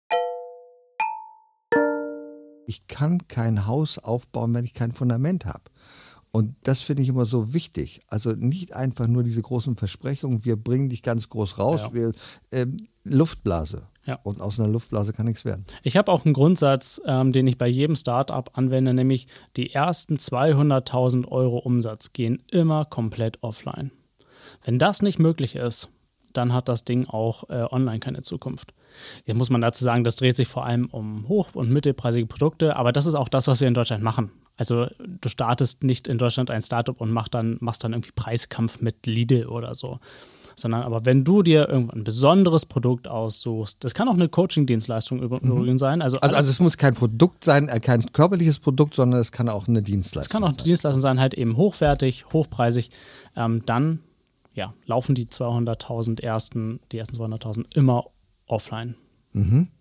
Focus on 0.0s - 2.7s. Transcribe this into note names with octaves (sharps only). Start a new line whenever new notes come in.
B4 F5 A5
A5 A#5
D4 A#4 A6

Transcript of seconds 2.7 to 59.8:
Ich kann kein Haus aufbauen, wenn ich kein Fundament habe. Und das finde ich immer so wichtig. Also nicht einfach nur diese großen Versprechungen, wir bringen dich ganz groß raus, Ja. wir, ähm, Luftblase. Ja. Und aus einer Luftblase kann nichts werden. Ich habe auch einen Grundsatz, ähm, den ich bei jedem Startup anwende, nämlich die ersten 200.000 Euro Umsatz gehen immer komplett offline. Wenn das nicht möglich ist, dann hat das Ding auch äh, online keine Zukunft. Jetzt muss man dazu sagen, das dreht sich vor allem um hoch- und mittelpreisige Produkte, aber das ist auch das, was wir in Deutschland machen. Also du startest nicht in Deutschland ein Startup und machst dann, machst dann irgendwie Preiskampf mit Lidl oder so. Sondern aber wenn du dir irgendwann ein besonderes Produkt aussuchst, das kann auch eine Coaching-Dienstleistung üb- übrigens sein. Also, Mhm. Also, also es muss kein Produkt sein, äh, kein körperliches Produkt, sondern es kann auch eine Dienstleistung es kann auch eine sein. Dienstleistung sein, halt eben hochwertig, hochpreisig. Ähm, dann ja, laufen die 200.000 ersten, die ersten 200.000 immer offline. Mhm.